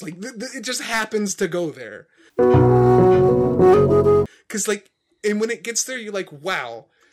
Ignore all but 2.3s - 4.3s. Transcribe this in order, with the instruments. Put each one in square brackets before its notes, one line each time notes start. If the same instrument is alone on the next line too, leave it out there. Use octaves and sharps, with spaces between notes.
[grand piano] B3 [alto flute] F#4
[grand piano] B1
G#4
B2
F#3
F#1
B3
F#2
[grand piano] F#3 [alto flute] F#4
[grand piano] F#1 [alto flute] G#4
[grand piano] E4 [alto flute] G#4
[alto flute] G#4